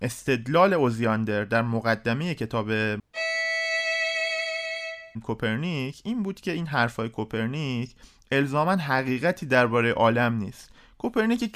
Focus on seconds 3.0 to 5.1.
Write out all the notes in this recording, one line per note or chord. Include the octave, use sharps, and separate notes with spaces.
E5 C#7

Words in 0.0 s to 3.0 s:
استدلال اوزیاندر در مقدمه کتاب